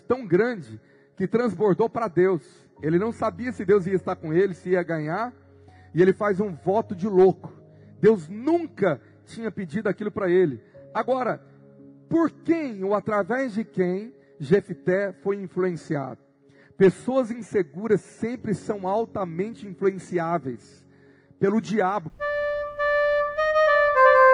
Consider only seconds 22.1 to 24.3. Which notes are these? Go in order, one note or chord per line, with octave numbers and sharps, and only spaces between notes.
D5
D5
D#5
D#5
D5
C5
D5
C5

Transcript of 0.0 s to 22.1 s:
tão grande, que transbordou para Deus. Ele não sabia se Deus ia estar com ele, se ia ganhar, e ele faz um voto de louco. Deus nunca tinha pedido aquilo para ele. Agora, por quem ou através de quem Jefté foi influenciado? Pessoas inseguras sempre são altamente influenciáveis pelo diabo,